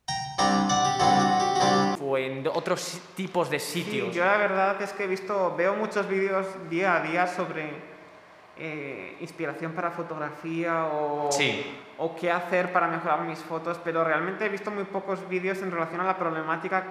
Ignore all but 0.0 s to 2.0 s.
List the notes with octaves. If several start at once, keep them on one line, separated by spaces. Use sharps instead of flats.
G5 A#5
C2 C3 G3 D4 G5 A#5
D5 F#5
G4
C2 C3 G3 D4 F#4 A4
F#4
G4
F#4
C2 C3 G3 D4 G4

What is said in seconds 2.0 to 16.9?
o en otros tipos de sitios. Sí, yo la verdad es que he visto, veo muchos vídeos día a día sobre eh, inspiración para fotografía o, o qué hacer para mejorar mis fotos, pero realmente he visto muy pocos vídeos en relación a la problemática